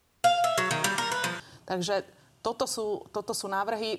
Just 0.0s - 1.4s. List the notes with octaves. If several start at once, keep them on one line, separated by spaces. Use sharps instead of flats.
F5
E5
F#3
D#3
G3
A#4
B4
F3